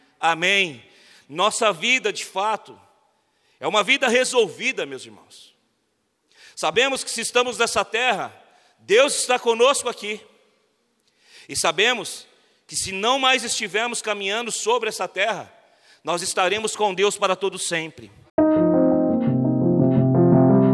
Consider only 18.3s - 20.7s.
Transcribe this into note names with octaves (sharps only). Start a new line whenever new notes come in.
D#4
F3
C4
C4
A#3
C3
D#4
F3
C3
C3
F3
C3
G3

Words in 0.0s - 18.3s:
Amém. Nossa vida, de fato, é uma vida resolvida, meus irmãos. Sabemos que se estamos nessa terra, Deus está conosco aqui. E sabemos que se não mais estivermos caminhando sobre essa terra, nós estaremos com Deus para todo sempre.